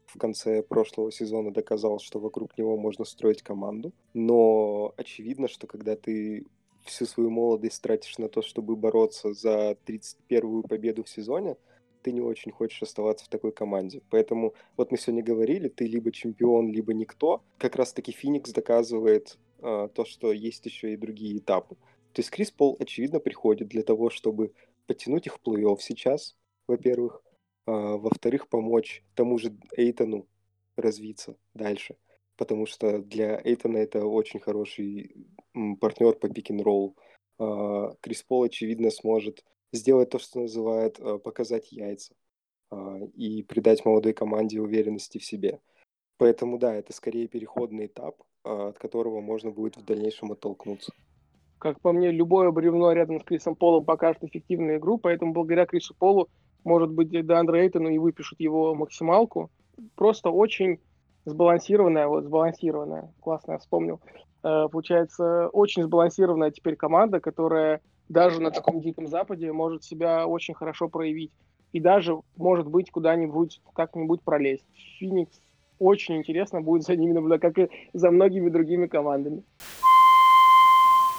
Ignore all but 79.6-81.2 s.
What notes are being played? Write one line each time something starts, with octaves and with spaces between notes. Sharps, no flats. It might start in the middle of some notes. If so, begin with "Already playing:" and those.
C6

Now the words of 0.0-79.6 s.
В конце прошлого сезона доказал, что вокруг него можно строить команду. Но очевидно, что когда ты всю свою молодость тратишь на то, чтобы бороться за 31-ю победу в сезоне, ты не очень хочешь оставаться в такой команде. Поэтому вот мы сегодня говорили, ты либо чемпион, либо никто. Как раз-таки Феникс доказывает а, то, что есть еще и другие этапы. То есть Крис Пол, очевидно, приходит для того, чтобы подтянуть их в плей-офф сейчас, во-первых. А, во-вторых, помочь тому же Эйтону развиться дальше. Потому что для Эйтона это очень хороший партнер по пик-н-ролл. А, Крис Пол, очевидно, сможет сделать то, что называют а, показать яйца а, и придать молодой команде уверенности в себе. Поэтому да, это скорее переходный этап, а, от которого можно будет в дальнейшем оттолкнуться. Как по мне, любое бревно рядом с Крисом Полом покажет эффективную игру, поэтому благодаря Крису Полу, может быть, Деандре Эйтону и выпишут его максималку. Просто очень сбалансированная, вот сбалансированная, классно я вспомнил. Э, Получается, очень сбалансированная теперь команда, которая даже на таком диком западе может себя очень хорошо проявить. И даже, может быть, куда-нибудь, как-нибудь пролезть. Феникс очень интересно будет за ними наблюдать, как и за многими другими командами.